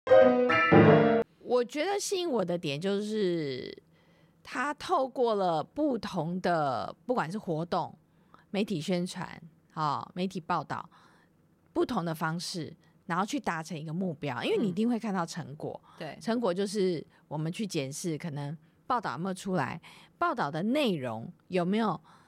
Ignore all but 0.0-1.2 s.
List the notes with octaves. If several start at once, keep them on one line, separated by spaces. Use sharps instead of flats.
C5 D#5 F#5
B3
E6 A6 B6 C7 D7 F7
F2 A2 D#3 D4
A3 A#3 D4